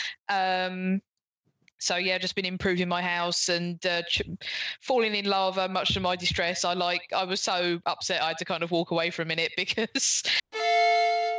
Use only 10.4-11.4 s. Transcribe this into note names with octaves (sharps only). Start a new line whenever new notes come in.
A4 F5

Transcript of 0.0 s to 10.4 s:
Um, so yeah, just been improving my house and uh, ch- falling in lava. Much to my distress, I like. I was so upset I had to kind of walk away for a minute because,